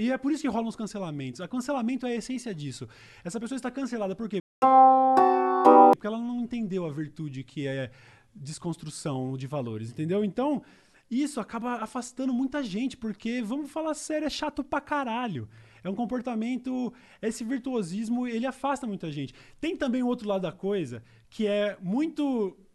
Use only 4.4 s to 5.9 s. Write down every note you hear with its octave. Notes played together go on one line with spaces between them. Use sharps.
C4
F#4 A5
G3 B3 D#4